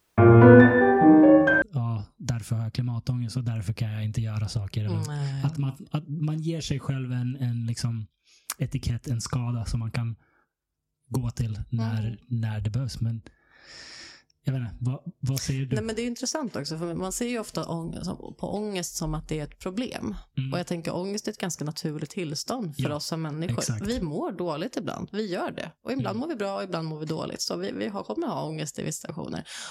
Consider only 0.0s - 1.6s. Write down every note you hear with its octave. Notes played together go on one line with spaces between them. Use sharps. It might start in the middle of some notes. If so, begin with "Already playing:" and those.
A#2
B3
A6
G4
D#3
C#5
G6